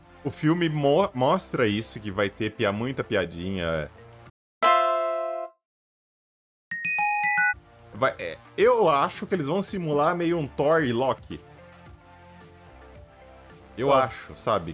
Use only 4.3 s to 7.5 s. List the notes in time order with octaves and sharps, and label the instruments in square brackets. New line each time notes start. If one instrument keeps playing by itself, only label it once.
[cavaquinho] F4 C5 E5
[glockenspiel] A#6
D#7
G#5
B6
F#6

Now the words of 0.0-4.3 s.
o filme mo- mostra isso, que vai ter pia, muita piadinha.